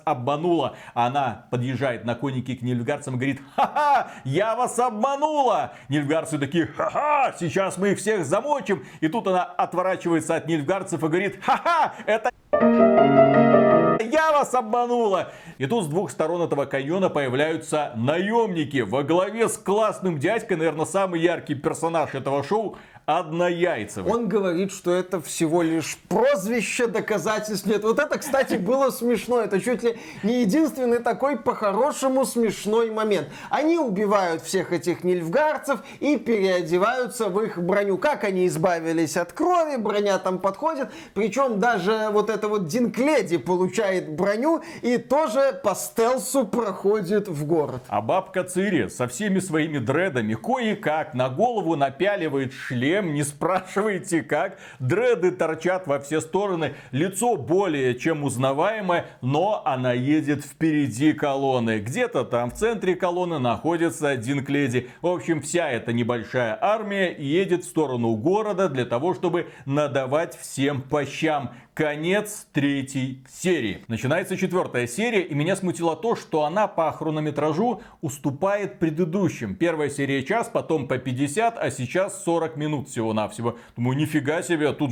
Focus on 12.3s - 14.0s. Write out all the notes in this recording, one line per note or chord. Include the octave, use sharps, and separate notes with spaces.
D5
A#3 D#5
G3 E5
C#3 F5
C#3 E5
A#3 D#5
G3 D5
E3 D#5